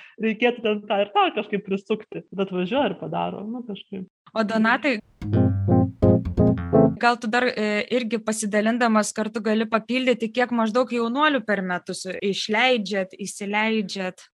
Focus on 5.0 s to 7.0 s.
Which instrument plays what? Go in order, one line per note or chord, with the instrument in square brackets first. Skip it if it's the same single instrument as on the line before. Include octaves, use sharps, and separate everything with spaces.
[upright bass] G#2
[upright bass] G2 [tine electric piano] A#2 F3 G#3 C4
[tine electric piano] A#2 F3 G#3 C4
[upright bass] G2 [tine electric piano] A#2 F3 G#3 C4
[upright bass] F2
[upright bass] F2 [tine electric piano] A#2 F3 G#3 C4
[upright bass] F#2
F2
[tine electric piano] C#3 E3 A3 C4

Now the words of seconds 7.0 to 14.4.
gal tu dar e, irgi pasidalindamas kartu gali papildyti, kiek maždaug jaunuolių per metus išleidžiat, įsileidžiat?